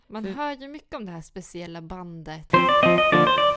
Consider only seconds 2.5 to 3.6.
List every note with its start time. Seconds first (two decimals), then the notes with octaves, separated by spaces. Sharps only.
2.53 F3 C4 C5
2.69 D5
2.83 F3 C4 D#5
2.98 D#5
3.12 D3 F3 A#3 D5
3.27 C5
3.38 D5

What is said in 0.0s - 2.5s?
Man För- hör ju mycket om det här speciella bandet.